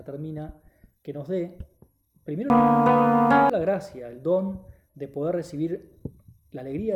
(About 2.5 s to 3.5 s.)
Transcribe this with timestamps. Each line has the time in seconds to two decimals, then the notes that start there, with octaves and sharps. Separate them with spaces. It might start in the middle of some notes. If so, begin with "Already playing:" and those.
Already playing: D3 A#3 B3
2.86 B3
3.30 C#4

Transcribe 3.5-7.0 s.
la gracia, el don de poder recibir la alegría